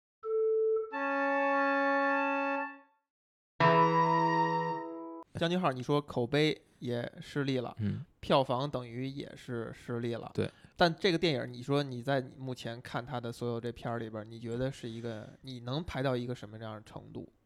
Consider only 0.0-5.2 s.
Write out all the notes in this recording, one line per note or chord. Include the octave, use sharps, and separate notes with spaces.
A4
C#4 A5
E3 E4 G#4 A#5